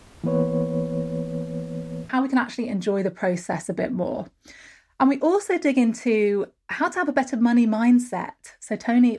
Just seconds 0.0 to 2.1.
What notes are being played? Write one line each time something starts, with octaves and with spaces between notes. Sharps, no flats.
E3 A#3 B3 B4 C#5